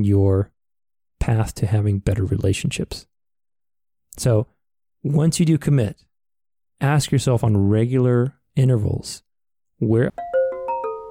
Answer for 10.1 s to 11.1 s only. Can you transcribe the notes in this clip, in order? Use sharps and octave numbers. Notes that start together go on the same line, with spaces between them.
F5
C5
F#4
A#5
A4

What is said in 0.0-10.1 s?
your path to having better relationships so once you do commit ask yourself on regular intervals where